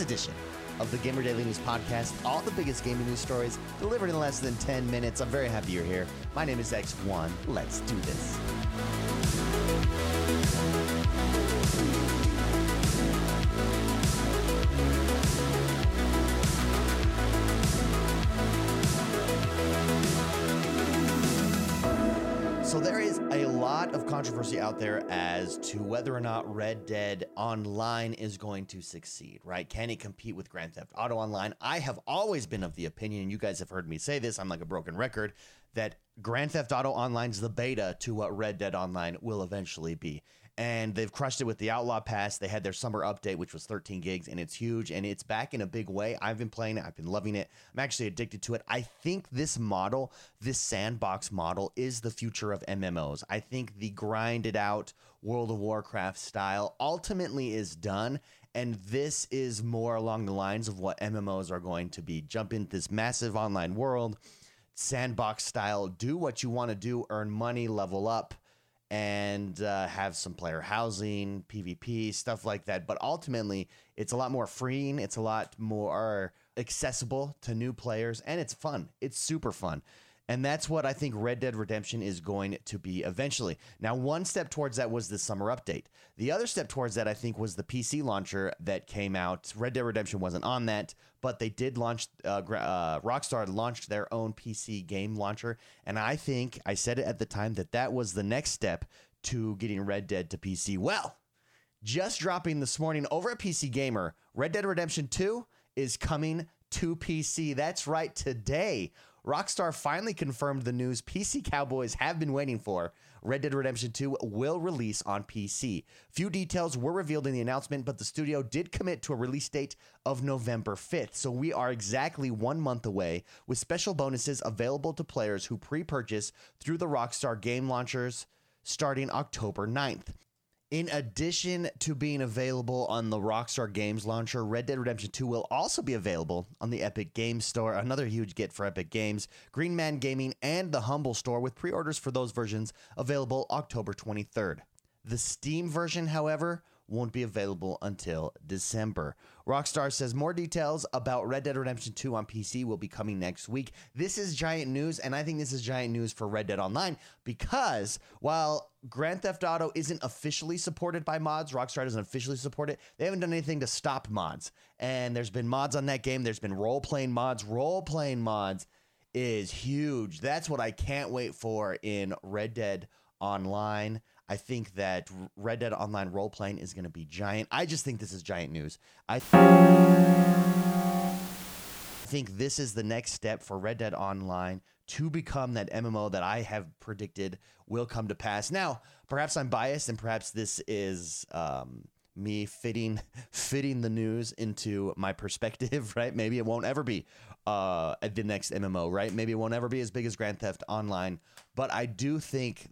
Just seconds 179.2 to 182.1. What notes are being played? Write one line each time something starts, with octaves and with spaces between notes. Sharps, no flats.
F3 F#3 C#4 G4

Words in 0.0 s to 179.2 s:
edition of the Gamer Daily News Podcast. All the biggest gaming news stories delivered in less than 10 minutes. I'm very happy you're here. My name is X1. Let's do this. So there is a lot of controversy out there as to whether or not Red Dead Online is going to succeed, right? Can it compete with Grand Theft Auto Online? I have always been of the opinion, and you guys have heard me say this, I'm like a broken record, that Grand Theft Auto Online is the beta to what Red Dead Online will eventually be. And they've crushed it with the Outlaw Pass. They had their summer update, which was 13 gigs, and it's huge and it's back in a big way. I've been playing it, I've been loving it. I'm actually addicted to it. I think this model, this sandbox model, is the future of MMOs. I think the grinded out World of Warcraft style ultimately is done. And this is more along the lines of what MMOs are going to be. Jump into this massive online world sandbox style, do what you want to do, earn money, level up, and uh, have some player housing, PvP, stuff like that. But ultimately, it's a lot more freeing, it's a lot more accessible to new players, and it's fun. It's super fun. And that's what I think Red Dead Redemption is going to be eventually. Now, one step towards that was the summer update. The other step towards that, I think, was the PC launcher that came out. Red Dead Redemption wasn't on that, but they did launch, uh, uh, Rockstar launched their own PC game launcher. And I think, I said it at the time, that that was the next step to getting Red Dead to PC. Well, just dropping this morning over at PC Gamer, Red Dead Redemption 2 is coming to PC. That's right, today. Rockstar finally confirmed the news PC Cowboys have been waiting for. Red Dead Redemption 2 will release on PC. Few details were revealed in the announcement, but the studio did commit to a release date of November 5th. So we are exactly one month away with special bonuses available to players who pre purchase through the Rockstar game launchers starting October 9th. In addition to being available on the Rockstar Games launcher, Red Dead Redemption 2 will also be available on the Epic Games Store, another huge get for Epic Games, Green Man Gaming, and the Humble Store, with pre orders for those versions available October 23rd. The Steam version, however, won't be available until December. Rockstar says more details about Red Dead Redemption 2 on PC will be coming next week. This is giant news, and I think this is giant news for Red Dead Online because while Grand Theft Auto isn't officially supported by mods, Rockstar doesn't officially support it, they haven't done anything to stop mods. And there's been mods on that game, there's been role playing mods, role playing mods is huge. That's what I can't wait for in Red Dead Online. I think that Red Dead Online role playing is going to be giant. I just think this is giant news. I